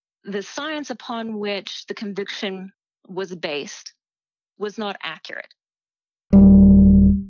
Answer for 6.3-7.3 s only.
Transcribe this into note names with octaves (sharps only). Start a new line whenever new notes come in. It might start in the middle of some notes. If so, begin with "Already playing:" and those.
D1 G3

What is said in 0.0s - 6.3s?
the science upon which the conviction was based was not accurate.